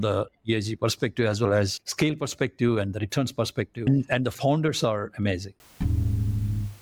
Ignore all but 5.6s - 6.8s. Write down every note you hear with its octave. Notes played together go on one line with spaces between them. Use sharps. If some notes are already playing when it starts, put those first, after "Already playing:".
D#1 G#2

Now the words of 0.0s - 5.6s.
the ESG perspective as well as scale perspective and the returns perspective, and, and the founders are amazing,